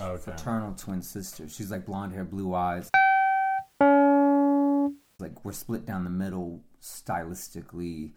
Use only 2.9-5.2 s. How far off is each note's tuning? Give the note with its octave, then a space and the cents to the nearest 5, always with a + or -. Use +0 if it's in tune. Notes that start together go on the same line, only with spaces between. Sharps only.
G5 -30
C#4 +35